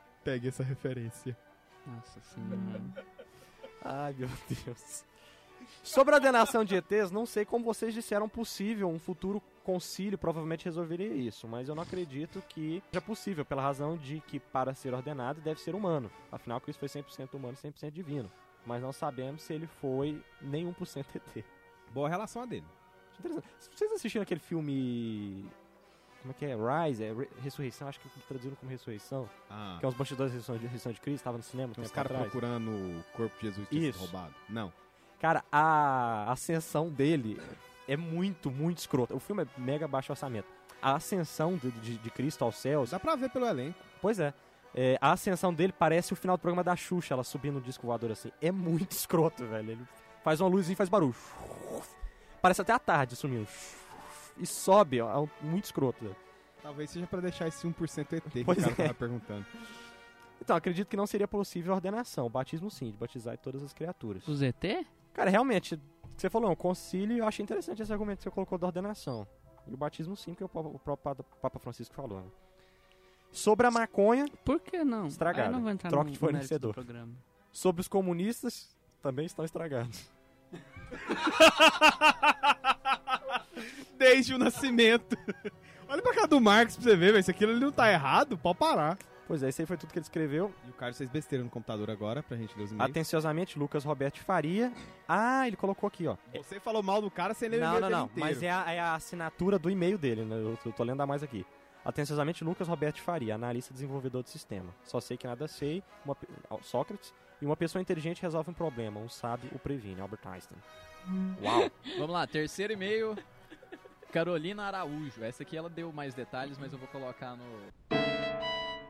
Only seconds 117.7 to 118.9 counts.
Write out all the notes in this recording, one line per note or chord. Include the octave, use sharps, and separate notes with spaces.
C#2 D3 A#3 E5
B5